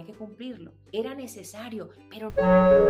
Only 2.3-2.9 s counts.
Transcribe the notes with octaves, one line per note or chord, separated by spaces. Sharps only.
A2 F#3 C#5
C#3 E3 G#3